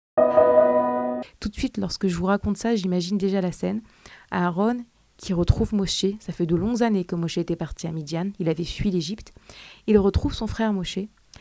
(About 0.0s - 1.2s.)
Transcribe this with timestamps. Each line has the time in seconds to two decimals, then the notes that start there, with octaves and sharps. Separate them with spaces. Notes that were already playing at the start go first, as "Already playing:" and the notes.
0.18 B3 B4 D#5
0.37 B4 D#5
0.57 B4 D#5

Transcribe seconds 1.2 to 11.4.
tout de suite, lorsque je vous raconte ça, j'imagine déjà la scène. Aaron qui retrouve Moshe. Ça fait de longues années que Moshe était parti à Midian. Il avait fui l'Égypte. Il retrouve son frère Moshe.